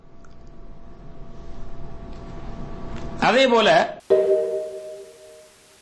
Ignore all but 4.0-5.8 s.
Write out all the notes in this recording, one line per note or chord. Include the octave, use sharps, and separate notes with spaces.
G4 A#4 D#5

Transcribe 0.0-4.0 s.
அதே போல